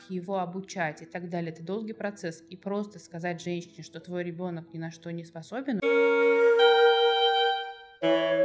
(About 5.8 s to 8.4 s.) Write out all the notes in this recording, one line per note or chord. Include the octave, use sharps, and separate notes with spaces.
C#4 A#4
G5
E3 C#5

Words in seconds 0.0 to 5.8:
его обучать и так далее. Это долгий процесс. И просто сказать женщине, что твой ребенок ни на что не способен,